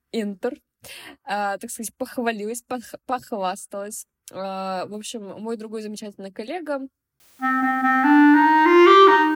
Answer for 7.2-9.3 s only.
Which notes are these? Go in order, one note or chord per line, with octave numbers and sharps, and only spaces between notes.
C4
C4
C4
D4
D#4
F4
G4
D#4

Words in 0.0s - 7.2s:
Enter, э, так сказать, похвалилась, пох- похвасталась. Э, В общем, мой другой замечательный коллега,